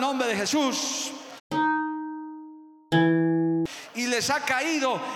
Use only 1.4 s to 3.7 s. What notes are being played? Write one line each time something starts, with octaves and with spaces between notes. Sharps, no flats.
D#4
E3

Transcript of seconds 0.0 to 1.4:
nombre de Jesús?